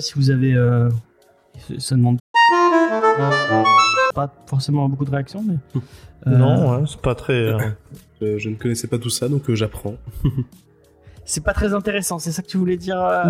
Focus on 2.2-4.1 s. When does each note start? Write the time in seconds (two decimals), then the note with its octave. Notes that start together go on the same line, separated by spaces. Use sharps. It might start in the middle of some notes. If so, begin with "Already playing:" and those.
2.35 A#5
2.51 F4
2.71 E4
2.89 A3
3.02 A4
3.17 C#3
3.30 D5
3.49 A2
3.65 C#6
3.78 E6
3.97 C5